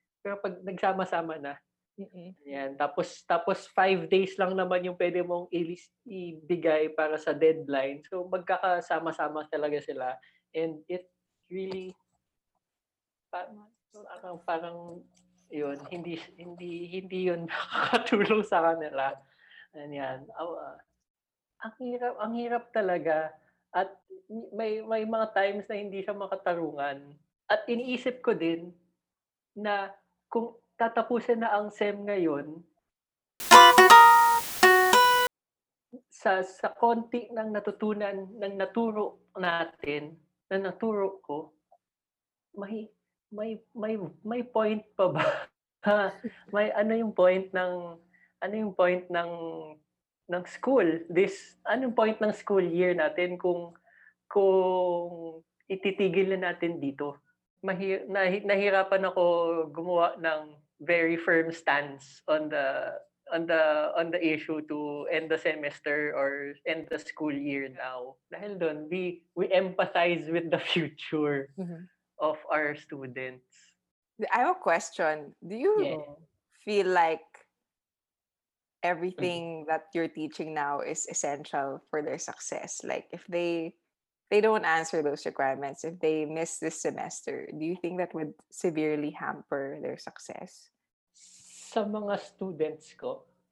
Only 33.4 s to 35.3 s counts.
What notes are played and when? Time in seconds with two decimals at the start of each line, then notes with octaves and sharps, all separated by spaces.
33.51 F4 B4 B5 D6
33.78 F#4
33.90 A#4 D#6
34.63 F#4
34.93 B4